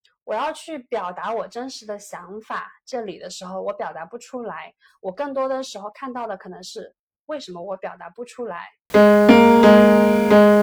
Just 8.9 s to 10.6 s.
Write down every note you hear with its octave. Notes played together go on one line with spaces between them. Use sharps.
G#3
A#3
G#3
G#3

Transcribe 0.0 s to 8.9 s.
我要去表达我真实的想法，这里的时候我表达不出来，我更多的时候看到的可能是为什么我表达不出来，